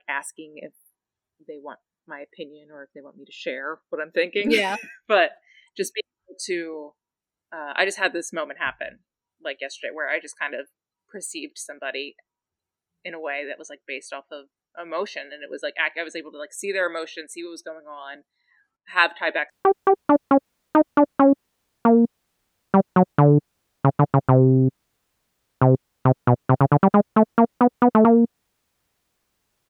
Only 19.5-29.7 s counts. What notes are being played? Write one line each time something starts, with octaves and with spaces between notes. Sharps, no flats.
G4
G4
D4
C#4
D#4
D4
C#4
A#3
G3
F#3
D3
C#3
D3
C#3
C3
C3
C3
B2
C3
C#3
D3
G3
G#3
A3
A#3
B3
B3
A3
A#3